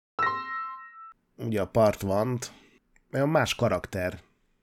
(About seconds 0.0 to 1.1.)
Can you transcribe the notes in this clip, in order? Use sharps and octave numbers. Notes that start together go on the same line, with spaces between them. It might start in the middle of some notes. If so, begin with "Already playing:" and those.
C6 E6 A#6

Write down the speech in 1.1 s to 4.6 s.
ugye a Part One-t, a más karakter.